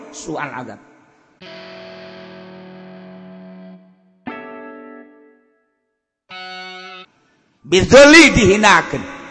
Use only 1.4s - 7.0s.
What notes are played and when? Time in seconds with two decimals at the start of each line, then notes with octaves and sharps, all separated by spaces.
1.42 F#3 E4
4.27 B3 D4 G4 A4 C#5 E5
6.31 F#3 F#5